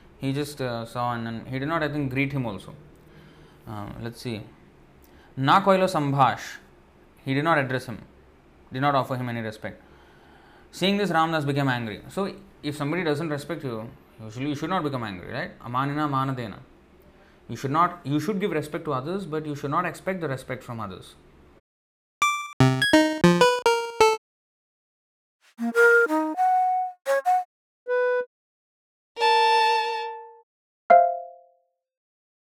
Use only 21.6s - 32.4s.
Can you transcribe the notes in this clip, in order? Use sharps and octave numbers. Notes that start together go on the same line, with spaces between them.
D6
C3
G#6
D#4
F3
B4
A#4
A4
A#3
A#4
D#4
F#5
C#5
F#5
B4
A#4 A5
C5 E5 F5 F6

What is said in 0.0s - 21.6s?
He just uh, saw and, and he did not, I think, greet him also. Uh, let's see. Na Koilo Sambhash. He did not address him, did not offer him any respect. Seeing this, Ramdas became angry. So, if somebody doesn't respect you, usually you should not become angry, right? Amanina manadena. You should not. You should give respect to others, but you should not expect the respect from others.